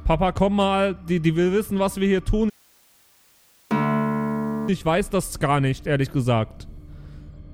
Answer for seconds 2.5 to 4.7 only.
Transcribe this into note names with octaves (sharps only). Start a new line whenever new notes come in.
D2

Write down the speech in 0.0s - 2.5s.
Papa, komm mal, die, die will wissen, was wir hier tun.